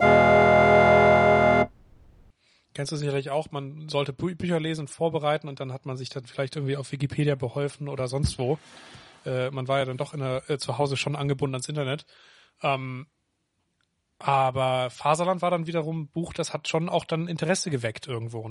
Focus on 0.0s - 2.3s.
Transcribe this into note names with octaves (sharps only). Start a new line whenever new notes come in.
E2 B2 G#3 F5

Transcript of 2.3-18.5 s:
kennst du sicherlich auch, man sollte Bü Bücher lesen, vorbereiten und dann hat man sich dann vielleicht irgendwie auf Wikipedia beholfen oder sonst wo. Äh, man war ja dann doch in der, äh, zu Hause schon angebunden ans Internet. Ähm, aber Faserland war dann wiederum ein Buch, das hat schon auch dann Interesse geweckt irgendwo,